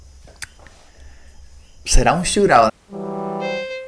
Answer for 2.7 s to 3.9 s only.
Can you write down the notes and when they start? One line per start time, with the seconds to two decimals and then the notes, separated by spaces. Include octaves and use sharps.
2.91 E3 F#3 G3
3.40 C5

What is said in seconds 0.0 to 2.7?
Será un shootout.